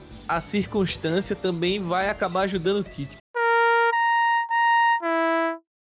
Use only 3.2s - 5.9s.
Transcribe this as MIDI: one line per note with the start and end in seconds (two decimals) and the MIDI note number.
3.36 3.89 70
3.93 4.43 82
4.51 4.96 82
5.03 5.53 64